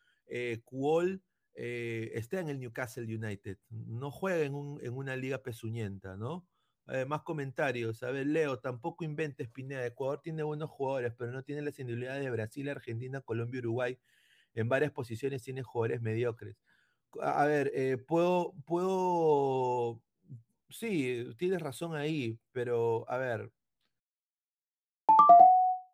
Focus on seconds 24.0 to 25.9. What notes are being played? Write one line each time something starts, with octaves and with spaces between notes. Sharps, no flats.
A5
D6
F5
F#5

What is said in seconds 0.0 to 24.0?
eh, Kuol, eh, está en el Newcastle United, no juega en, un- en una liga pezuñenta, ¿no? Eh, más comentarios. A ver, Leo, tampoco inventes Pineda. Ecuador tiene buenos jugadores, pero no tiene las individualidades de Brasil, Argentina, Colombia, Uruguay. En varias posiciones tiene jugadores mediocres. A ver, eh, puedo, puedo. Sí, tienes razón ahí, pero a ver,